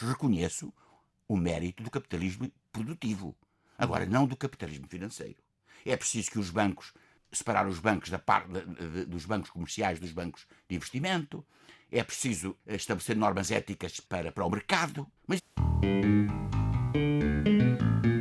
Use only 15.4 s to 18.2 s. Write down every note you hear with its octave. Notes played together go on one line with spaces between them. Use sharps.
D#1
G2
G#2
G1
G#1
B1
D3
D2
G#3
B2
A1
A#2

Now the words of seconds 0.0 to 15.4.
reconheço o mérito do capitalismo produtivo. Agora, não do capitalismo financeiro. É preciso que os bancos, separar os bancos da parte dos bancos comerciais dos bancos de investimento. É preciso estabelecer normas éticas para, para o mercado. Mas